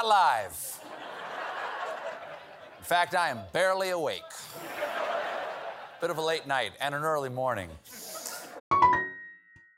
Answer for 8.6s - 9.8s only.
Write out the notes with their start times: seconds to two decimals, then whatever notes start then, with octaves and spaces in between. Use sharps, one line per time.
8.71 C#6
8.82 B5
8.93 A#6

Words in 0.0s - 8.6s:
live. In fact, I am barely awake. Bit of a late night and an early morning.